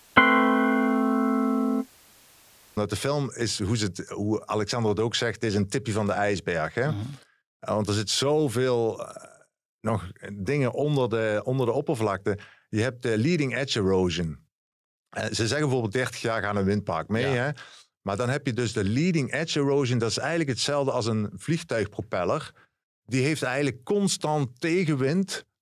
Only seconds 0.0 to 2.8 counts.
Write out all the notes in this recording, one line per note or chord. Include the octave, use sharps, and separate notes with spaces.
A3 C4 B4 C6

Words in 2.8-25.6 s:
Dat de film is, hoe, ze het, hoe Alexander het ook zegt, is een tipje van de ijsberg. Hè? Mhm. Uh, Want er zit zoveel eh, nog dingen onder de, onder de oppervlakte. Je hebt de leading edge erosion. Eh, ze zeggen bijvoorbeeld 30 jaar gaan een windpark mee. Ja. Hè? Maar dan heb je dus de leading edge erosion. Dat is eigenlijk hetzelfde als een vliegtuigpropeller. Die heeft eigenlijk constant tegenwind